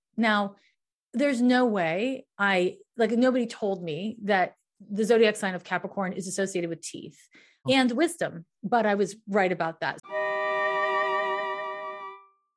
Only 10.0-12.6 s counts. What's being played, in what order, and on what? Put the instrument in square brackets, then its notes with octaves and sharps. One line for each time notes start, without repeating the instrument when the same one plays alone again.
[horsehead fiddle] G4 B5 [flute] D#5 [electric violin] D6